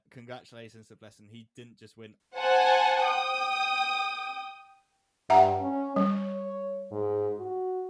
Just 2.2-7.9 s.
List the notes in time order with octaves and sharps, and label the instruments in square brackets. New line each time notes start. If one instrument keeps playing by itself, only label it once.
[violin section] C5 F#5 G#5 A5
G5 D#6
[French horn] G2 [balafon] E5 F#5 A#5
[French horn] C#4
[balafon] G3 [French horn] C#5
[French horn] G#2
F#4